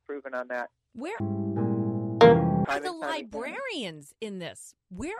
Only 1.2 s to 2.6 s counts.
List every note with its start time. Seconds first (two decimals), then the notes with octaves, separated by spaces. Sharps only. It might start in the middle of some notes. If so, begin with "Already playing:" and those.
Already playing: G#2 G3 C#4 E4
1.56 A#2 G#3 C4 E4
2.21 F2 C3 E3 G3 A#3 C#4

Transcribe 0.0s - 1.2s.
proven on that. Where